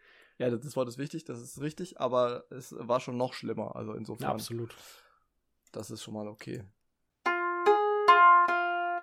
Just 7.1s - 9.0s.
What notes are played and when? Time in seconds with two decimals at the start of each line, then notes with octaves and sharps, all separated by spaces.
7.26 F4
7.66 G#4
8.08 F4
8.48 F4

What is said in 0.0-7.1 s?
Ja, das Wort ist wichtig, das ist richtig, aber es war schon noch schlimmer. Also insofern. Ja, absolut. Das ist schon mal okay.